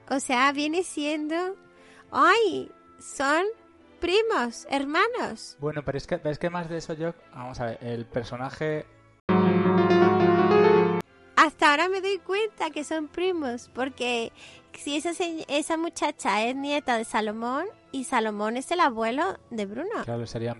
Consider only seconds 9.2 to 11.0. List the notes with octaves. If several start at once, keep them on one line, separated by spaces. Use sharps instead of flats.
G#2 F#3
F3
G#2 F#3
F4
F3
F4
G#2 F#4
F3 F4
G#2 F#4
G#4
F3
A4
F3